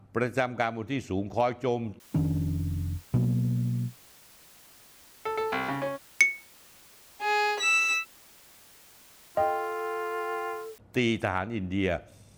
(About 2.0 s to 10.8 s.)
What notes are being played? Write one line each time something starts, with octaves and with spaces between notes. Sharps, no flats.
F1 D#3 C#4 D4
B2 F#3 A#3
A4
A4
C2
C#3
C#4
C#7
G#4
E6 B6
F4 A4 D#5 G5